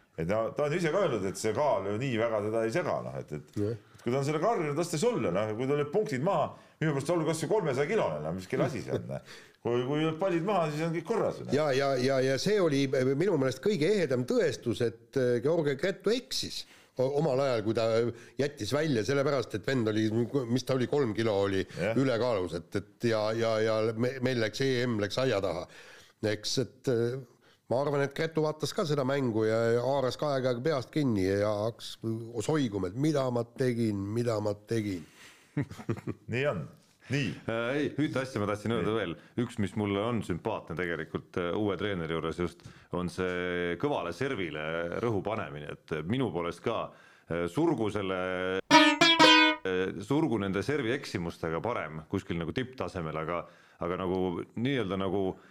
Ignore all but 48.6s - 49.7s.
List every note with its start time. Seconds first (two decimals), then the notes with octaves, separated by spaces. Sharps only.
48.71 D4 D#4
49.01 E4
49.19 D#4 B4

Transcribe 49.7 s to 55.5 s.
surgu nende servi eksimustega parem kuskil nagu tipptasemel, aga, aga nagu nii-öelda nagu